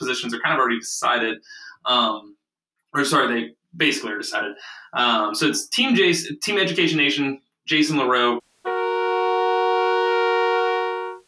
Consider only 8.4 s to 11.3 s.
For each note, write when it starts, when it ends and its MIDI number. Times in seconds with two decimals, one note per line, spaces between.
8.65 11.14 66
8.65 11.14 70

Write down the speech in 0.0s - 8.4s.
positions are kind of already decided. Um, or sorry, they basically are decided. Um, so it's Team Jason, Team Education Nation, Jason LaRoe